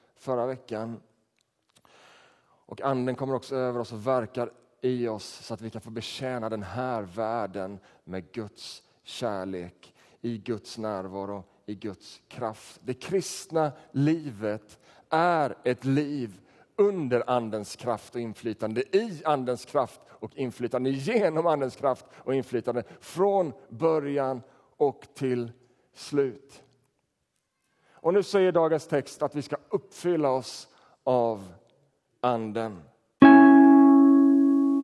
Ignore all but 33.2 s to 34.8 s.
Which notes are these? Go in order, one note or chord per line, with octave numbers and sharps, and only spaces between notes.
C#4 E4 G#5